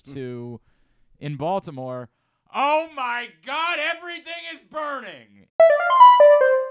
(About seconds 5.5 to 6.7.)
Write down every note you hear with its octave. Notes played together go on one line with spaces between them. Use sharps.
E5
D5
F5
C6
B5
D5
C5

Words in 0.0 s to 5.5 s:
to, in Baltimore, oh my God, everything is burning.